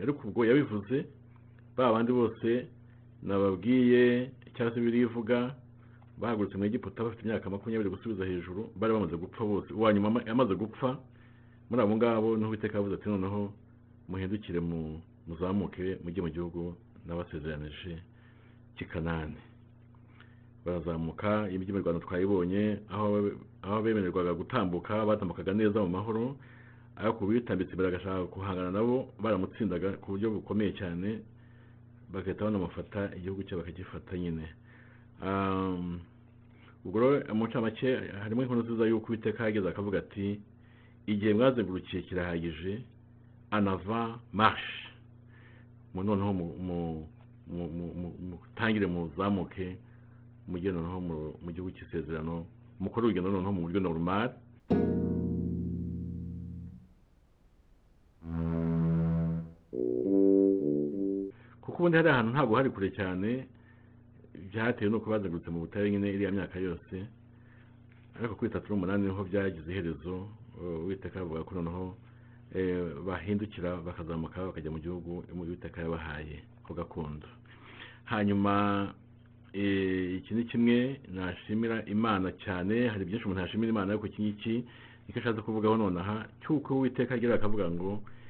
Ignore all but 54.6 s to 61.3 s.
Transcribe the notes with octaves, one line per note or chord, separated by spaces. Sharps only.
B1 F2 G#3 A#3
E2
B1
G2
D2
G2